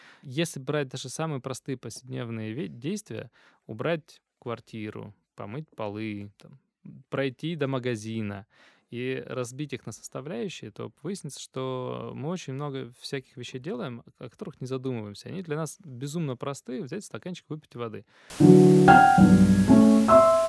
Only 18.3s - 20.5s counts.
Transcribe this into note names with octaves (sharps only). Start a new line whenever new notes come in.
D3 E3 F#3
F#5 G5 F6 G#6
B1 G2
A3 C#4
E5 C6 E6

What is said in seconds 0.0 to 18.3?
Если брать даже самые простые повседневные действия, убрать квартиру, помыть полы, там, пройти до магазина, и разбить их на составляющие, то выяснится, что мы очень много всяких вещей делаем, о которых не задумываемся. Они для нас безумно простые. Взять стаканчик, выпить воды.